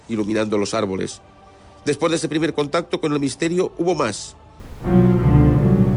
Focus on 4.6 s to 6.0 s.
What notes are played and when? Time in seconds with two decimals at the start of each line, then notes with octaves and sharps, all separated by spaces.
4.82 B1 B2 F3 F#3
5.19 C#2 B2 D3 F3
5.55 C2 A#2 F#3